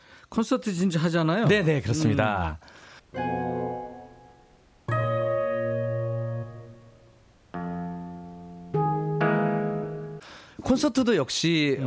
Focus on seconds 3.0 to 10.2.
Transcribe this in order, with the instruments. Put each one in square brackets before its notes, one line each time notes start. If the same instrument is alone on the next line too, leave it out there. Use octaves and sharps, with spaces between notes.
[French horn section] F2 B2 [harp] C5 F#5 G#5
[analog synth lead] A#2 [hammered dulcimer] C#5 D#5
[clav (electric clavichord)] F2
[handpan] D#3 G#4
[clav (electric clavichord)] E3 G#3 A#3